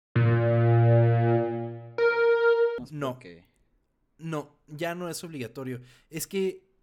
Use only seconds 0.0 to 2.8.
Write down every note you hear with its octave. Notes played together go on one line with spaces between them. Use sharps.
A#2
A#4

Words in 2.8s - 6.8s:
más No. porque... No, ya no es obligatorio. Es que